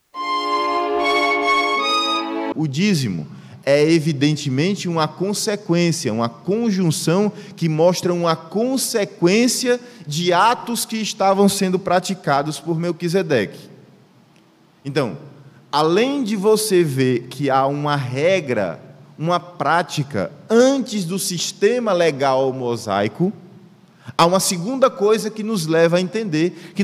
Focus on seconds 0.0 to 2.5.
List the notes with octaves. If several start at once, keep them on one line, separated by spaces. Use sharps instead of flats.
D4 F4 G#4 C6
C#6
C#6
A3 C#4 E4 D#6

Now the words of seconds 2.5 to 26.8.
o dízimo. É evidentemente uma consequência, uma conjunção que mostra uma consequência de atos que estavam sendo praticados por Melquisedeque. Então, além de você ver que há uma regra, uma prática antes do sistema legal mosaico, há uma segunda coisa que nos leva a entender que